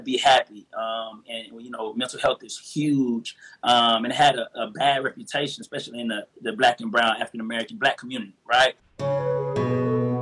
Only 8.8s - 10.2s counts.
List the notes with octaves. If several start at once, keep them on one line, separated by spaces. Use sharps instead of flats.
C#3 C#5
B4
G#4
B2 G#4
B4
A4
B3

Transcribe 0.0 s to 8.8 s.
to be happy. Um, and you know, mental health is huge. Um, and had a, a bad reputation, especially in the, the black and brown African American black community, right?